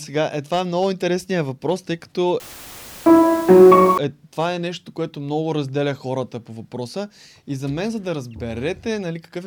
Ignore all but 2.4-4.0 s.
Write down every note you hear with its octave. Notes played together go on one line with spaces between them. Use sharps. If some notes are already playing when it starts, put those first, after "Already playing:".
E4
F#3
C#6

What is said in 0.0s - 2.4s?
сега. Е, това е много интересният въпрос, тъй като